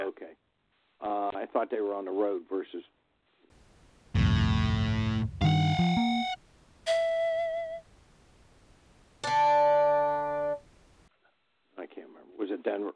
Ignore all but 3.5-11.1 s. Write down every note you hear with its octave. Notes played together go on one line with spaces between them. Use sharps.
G1 C2 F2 A2
G2 D#3 F5 F#5
F3
A#3
E5
D3 D4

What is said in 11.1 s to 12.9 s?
I can't remember. Was it Denver?